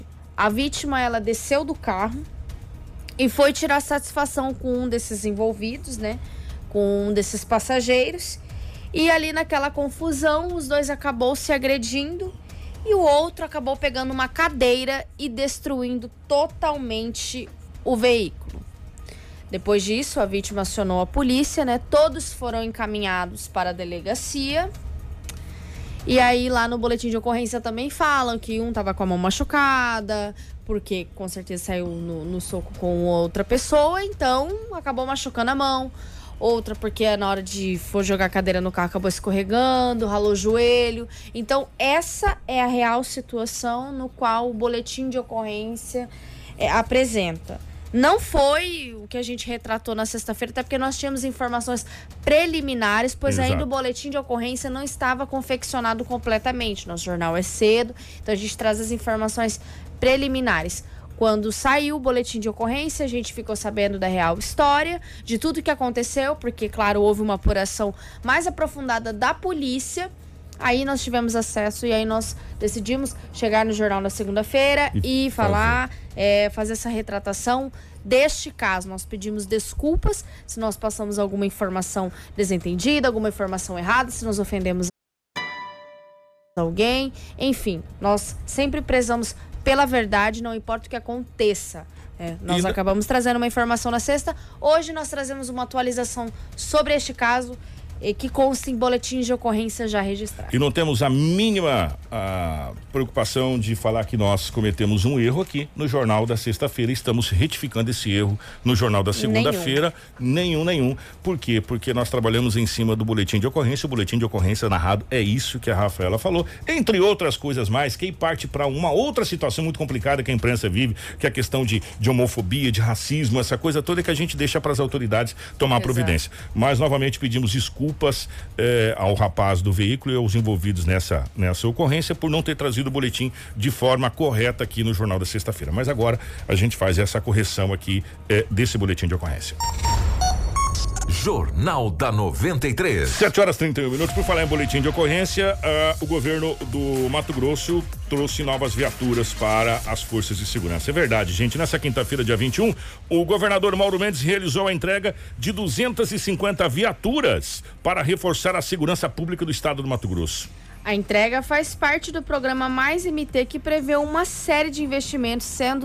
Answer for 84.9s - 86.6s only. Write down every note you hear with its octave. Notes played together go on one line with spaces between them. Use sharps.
D5 B5